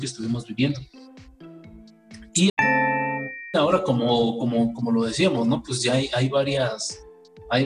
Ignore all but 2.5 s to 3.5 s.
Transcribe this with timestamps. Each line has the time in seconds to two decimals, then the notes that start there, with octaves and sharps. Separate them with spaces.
2.59 C#3 A3 C4 A5 A#6 D7